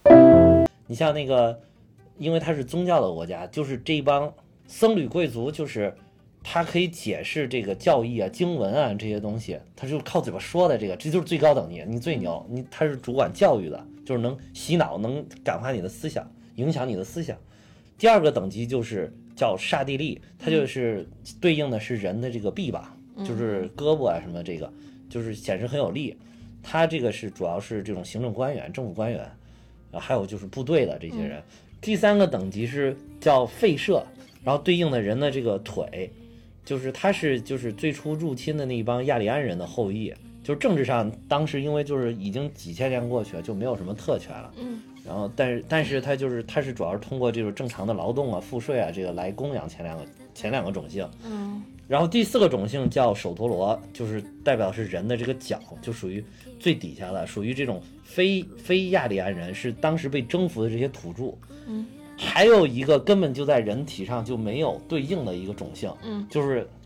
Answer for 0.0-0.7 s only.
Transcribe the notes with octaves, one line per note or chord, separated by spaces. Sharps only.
D5
C3 E4 E5
F2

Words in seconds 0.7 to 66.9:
你像那个，因为它是宗教的国家，就是这帮僧侣贵族，就是他可以解释这个教义啊、经文啊这些东西，他就靠嘴巴说的。这个这就是最高等级，你最牛，你他是主管教育的，就是能洗脑、能感化你的思想，影响你的思想。第二个等级就是叫刹帝利，它就是对应的是人的这个臂膀，就是胳膊啊什么这个，就是显示很有力。它这个是主要是这种行政官员、政府官员，还有就是部队的这些人。第三个等级是叫吠舍，然后对应的人的这个腿，就是他是就是最初入侵的那一帮亚利安人的后裔。就是政治上，当时因为就是已经几千年过去了，就没有什么特权了。嗯，然后但是但是他就是他是主要是通过这种正常的劳动啊、赋税啊这个来供养前两个前两个种姓。嗯然后第四个种姓叫首陀罗，就是代表是人的这个脚，就属于最底下的，属于这种非非亚利安人，是当时被征服的这些土著。嗯，还有一个根本就在人体上就没有对应的一个种姓，嗯，就是